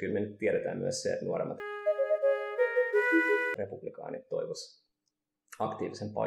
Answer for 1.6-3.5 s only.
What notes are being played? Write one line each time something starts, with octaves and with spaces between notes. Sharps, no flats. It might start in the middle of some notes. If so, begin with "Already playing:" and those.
Already playing: G#4
D#5
C#5
D#5
G#4 C#5
A#4 B4
B4
G#4 B4
E4
G#4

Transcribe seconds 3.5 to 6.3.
republikaanit toivoisivat aktiivisempaa